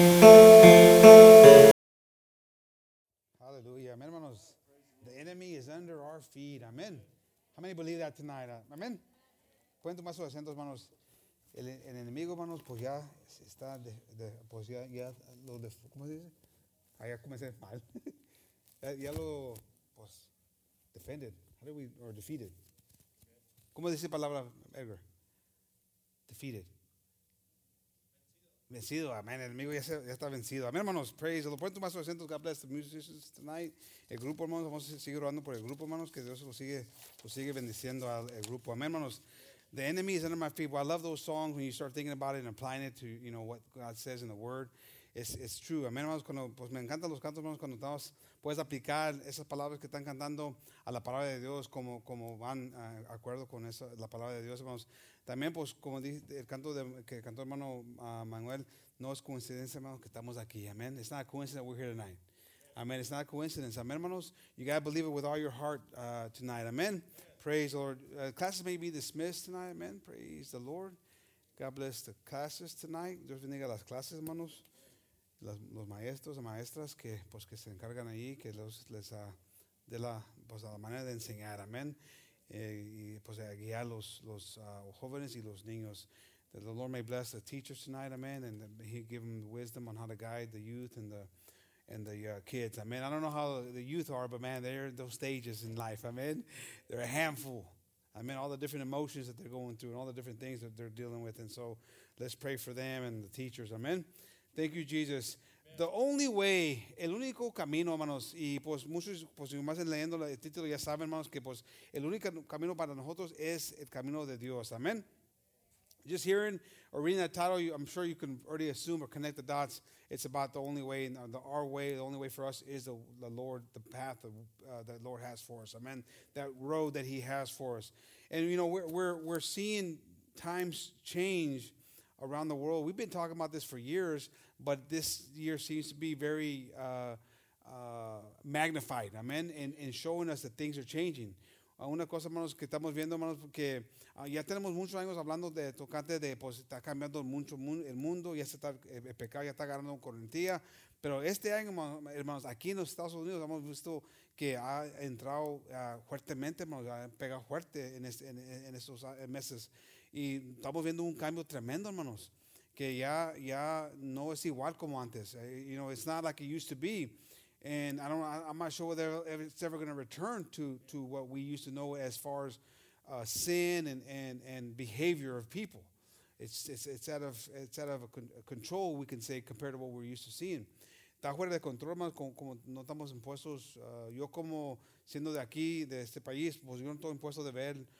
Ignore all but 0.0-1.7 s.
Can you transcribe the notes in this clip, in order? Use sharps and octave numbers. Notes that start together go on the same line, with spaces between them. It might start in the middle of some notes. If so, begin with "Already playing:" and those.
Already playing: F3
A3
F3
A3
C#3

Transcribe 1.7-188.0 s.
Hallelujah. Amén, hermanos. The enemy is under our feet. Amén. How many believe that tonight? Amén. Pueden tomar sus asientos, hermanos. El, el enemigo, hermanos, pues ya está, de, de, pues ya, ya lo, de, ¿cómo se dice? Ah, ya comencé mal. ya, ya lo, pues, defended. How do we, or defeated? ¿Cómo dice la palabra, Edgar? Defeated. Vencido, amén. El enemigo ya, se, ya está vencido. Amén, hermanos. Praise. Lo pueden tomar sus asientos. God bless the musicians tonight. El grupo, hermanos. Vamos a seguir orando por el grupo, hermanos. Que Dios lo sigue, lo sigue bendiciendo al grupo. Amén, hermanos. The enemy is under my feet. Well, I love those songs when you start thinking about it and applying it to, you know, what God says in the Word. It's, it's true. Amén, hermanos. Cuando, pues me encantan los cantos, hermanos, cuando estamos, puedes aplicar esas palabras que están cantando a la palabra de Dios como, como van uh, acuerdo con esa, la palabra de Dios, hermanos. También, pues, como dije, el canto de, que cantó hermano uh, Manuel, no es coincidencia, hermanos, que estamos aquí. Amén. It's not a coincidence that we're here tonight. Amen. It's not a coincidence. Amen, hermanos. You got to believe it with all your heart uh, tonight. Amen. Praise the Lord. Uh, classes may be dismissed tonight. Amen. Praise the Lord. God bless the classes tonight. Dios bendiga las clases, hermanos. Los, los maestros maestras que, pues, que se encargan ahí, que los, les uh, de la, pues, la manera de enseñar. Amén. Eh, y pues a guiar los, los uh, jóvenes y los niños. That the Lord may bless the teachers tonight. Amen. And He give them wisdom on how to guide the youth and the and the uh, kids. I mean, I don't know how the youth are, but man, they're those stages in life. Amen. they're a handful. I mean, all the different emotions that they're going through and all the different things that they're dealing with. And so let's pray for them and the teachers. Amen. Thank you, Jesus. Amen. The only way, el único camino, hermanos, y pues muchos, pues si más leyendo el título ya saben, hermanos, que pues el único camino para nosotros es el camino de Dios. Amén. Just hearing or reading that title, I'm sure you can already assume or connect the dots. It's about the only way, the, our way, the only way for us is the, the Lord, the path uh, that Lord has for us. Amen. That road that He has for us. And, you know, we're, we're, we're seeing times change around the world. We've been talking about this for years, but this year seems to be very uh, uh, magnified. Amen. And, and showing us that things are changing. una cosa, hermanos, que estamos viendo, hermanos, porque uh, ya tenemos muchos años hablando de tocante de, pues, está cambiando mucho el mundo, ya se está, el pecado ya está agarrando correntía, pero este año, hermanos, aquí en los Estados Unidos hemos visto que ha entrado uh, fuertemente, hermanos, ha pegado fuerte en, este, en, en, estos meses, y estamos viendo un cambio tremendo, hermanos, que ya, ya no es igual como antes, uh, you know, it's not like it used to be, and I don't. I'm not sure whether it's ever going to return to to what we used to know as far as uh, sin and, and and behavior of people. It's it's it's out of it's out of control we can say compared to what we're used to seeing. Está fuera de control, más como, como, no estamos impuestos. Uh, yo como siendo de aquí, de este país, pues yo no estoy impuesto de ver